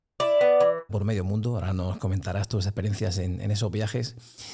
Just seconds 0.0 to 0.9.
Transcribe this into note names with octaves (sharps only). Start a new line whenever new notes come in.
E4 D5
B3
E3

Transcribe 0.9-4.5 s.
por medio mundo, ahora nos comentarás tus experiencias en, en esos viajes.